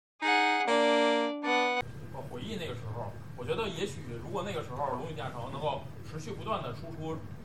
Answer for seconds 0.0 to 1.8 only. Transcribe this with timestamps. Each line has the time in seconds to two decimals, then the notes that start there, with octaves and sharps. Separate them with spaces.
0.22 D#4 G#4 F#5
0.67 A#3 D4 D5
1.43 B3 D4 F#5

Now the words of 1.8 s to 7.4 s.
呃回忆那个时候。我觉得，也许如果那个时候龙与地下城能够持续不断的输出